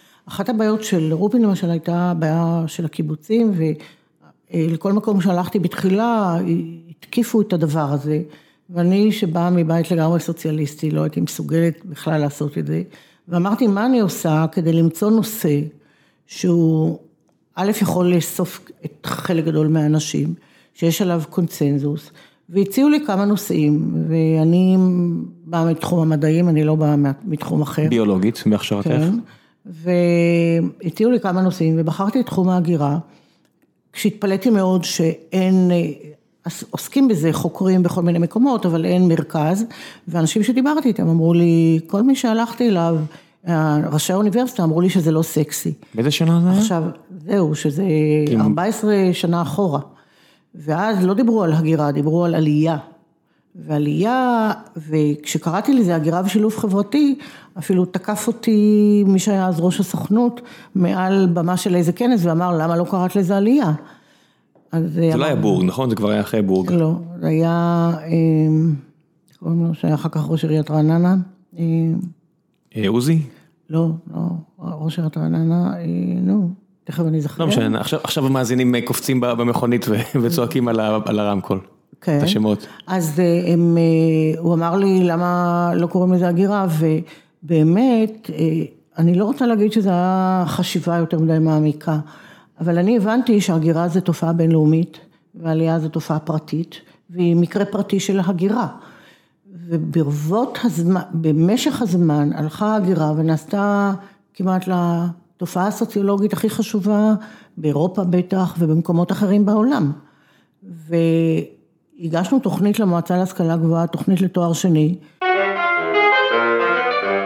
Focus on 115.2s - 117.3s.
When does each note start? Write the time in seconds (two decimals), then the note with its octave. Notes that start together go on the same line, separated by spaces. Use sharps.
115.22 F#4
115.34 G3
115.55 F4
115.77 E2
115.94 G#4
116.13 C5
116.31 A#2
116.59 F3
116.74 B3
116.90 D5
117.02 G2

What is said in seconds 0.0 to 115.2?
אחת הבעיות של רופין למשל הייתה בעיה של הקיבוצים, אה, לכל מקום שהלכתי בתחילה, התקיפו את הדבר הזה, ואני שבאה מבית לגמרי סוציאליסטי, לא הייתי מסוגלת בכלל לעשות את זה, ואמרתי מה אני עושה כדי למצוא נושא שהוא א' יכול לאסוף את חלק גדול מהאנשים, שיש עליו קונצנזוס, והציעו לי כמה נושאים, ואני באה מתחום המדעים, אני לא באה מתחום אחר. ביולוגית, בהכשרתך. כן, והציעו לי כמה נושאים, ובחרתי את תחום ההגירה. כשהתפלאתי מאוד שאין, עוסקים בזה חוקרים בכל מיני מקומות, אבל אין מרכז, ואנשים שדיברתי איתם אמרו לי, כל מי שהלכתי אליו, ראשי האוניברסיטה אמרו לי שזה לא סקסי. באיזה שנה זה היה? עכשיו, זהו, שזה 14 שנה אחורה. ואז לא דיברו על הגירה, דיברו על עלייה. ועלייה, וכשקראתי לזה הגירה ושילוב חברתי, אפילו תקף אותי מי שהיה אז ראש הסוכנות, מעל במה של איזה כנס ואמר למה לא קראת לזה עלייה. זה לא היה בורג, נכון? זה כבר היה אחרי בורג. לא, זה היה, אמ, קוראים לו, שהיה אחר כך ראש עיריית רעננה. אה, עוזי? לא, לא, ראש עיריית רעננה, אה, נו, תכף אני זוכר. לא משנה, עכשיו המאזינים קופצים במכונית וצועקים על הרמקול. כן. את השמות. אז אה, הם, אה, הוא אמר לי למה לא קוראים לזה הגירה ובאמת אה, אני לא רוצה להגיד שזו הייתה חשיבה יותר מדי מעמיקה, אבל אני הבנתי שהגירה זה תופעה בינלאומית, ועלייה זה תופעה פרטית, והיא מקרה פרטי של הגירה. וברבות הזמן, במשך הזמן הלכה הגירה ונעשתה כמעט לתופעה הסוציולוגית הכי חשובה באירופה בטח ובמקומות אחרים בעולם. והגשנו תוכנית למועצה להשכלה גבוהה, תוכנית לתואר שני,